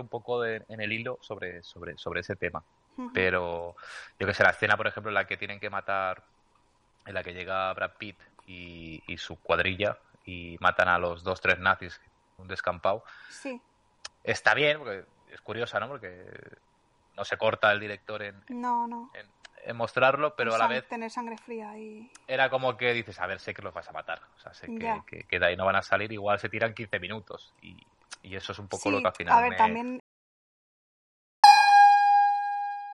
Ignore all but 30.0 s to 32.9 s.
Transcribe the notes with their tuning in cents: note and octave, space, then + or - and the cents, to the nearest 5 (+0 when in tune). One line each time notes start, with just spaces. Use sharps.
G#5 -35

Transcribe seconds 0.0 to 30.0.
un poco de- en el hilo sobre, sobre, sobre ese tema. Pero yo que sé, la escena, por ejemplo, en la que tienen que matar, en la que llega Brad Pitt y, y su cuadrilla y matan a los dos, tres nazis en un descampado, Sí, está bien, porque es curiosa, ¿no? Porque no se corta el director en, no, no. en- en mostrarlo, pero a la vez Tener sangre fría y... era como que dices, a ver, sé que los vas a matar, o sea, sé que, que de ahí no van a salir, igual se tiran 15 minutos y, y eso es un poco Sí, lo que al final a ver, me- también